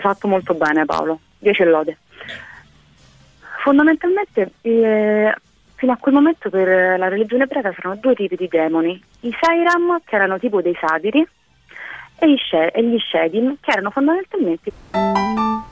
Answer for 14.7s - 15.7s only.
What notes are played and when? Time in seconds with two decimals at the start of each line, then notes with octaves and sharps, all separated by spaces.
14.94 G3 E5 A5
15.15 G5 B5
15.26 A3
15.37 A5 D6